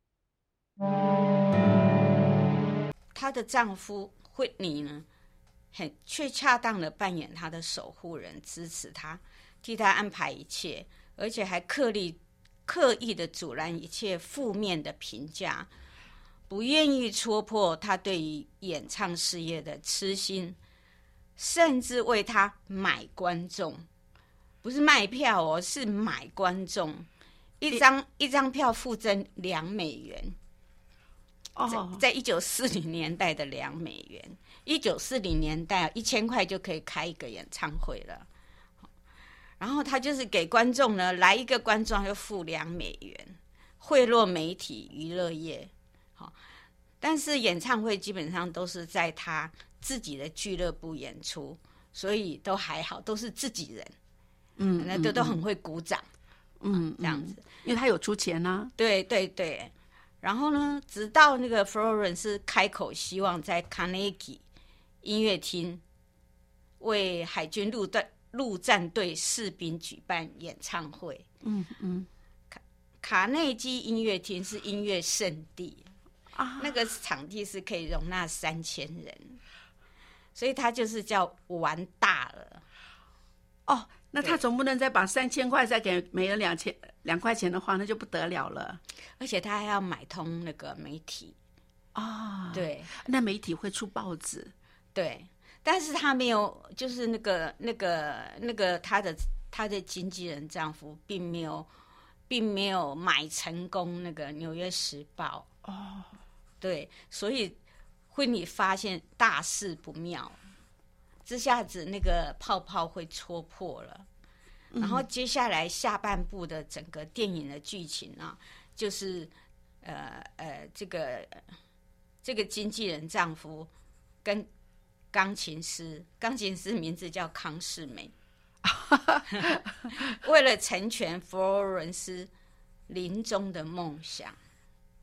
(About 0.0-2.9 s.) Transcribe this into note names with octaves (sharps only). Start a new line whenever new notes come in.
D3 G3 G#3
A2 F#3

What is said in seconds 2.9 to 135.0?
她的丈夫惠尼呢，很却恰当的扮演她的守护人，支持她，替她安排一切，而且还刻意刻意的阻拦一切负面的评价，不愿意戳破他对于演唱事业的痴心，甚至为他买观众，不是卖票哦，是买观众，一张一张票附赠两美元。哦，在一九四零年代的两美元，一九四零年代一千块就可以开一个演唱会了。然后他就是给观众呢来一个观众就付两美元，贿赂媒体娱乐业。好，但是演唱会基本上都是在他自己的俱乐部演出，所以都还好，都是自己人，嗯，那都都很会鼓掌，嗯这样子。因为他有出钱呢、对对对，然后呢，直到那个 Florence 开口希望在 Carnegie 音乐厅为海军陆战陆战队士兵举办演唱会。嗯嗯卡卡内基音乐厅是音乐圣地，啊，那个场地是可以容纳三千人，所以他就是叫玩大了。哦，那他对总不能再把三千块再给每人两千两块钱的话，那就不得了了而且他还要买通那个媒体，啊！，对，那媒体会出报纸对，但是他没有，就是那个那个那个他的他的经纪人丈夫并没有，并没有买成功那个《纽约时报》哦，对，所以惠妮发现大事不妙，这下子那个泡泡会戳破了。然后接下来下半部的整个电影的剧情啊，就是呃呃，这个这个经纪人丈夫跟钢琴师，钢琴师名字叫康世美，为了成全佛罗伦斯临终的梦想，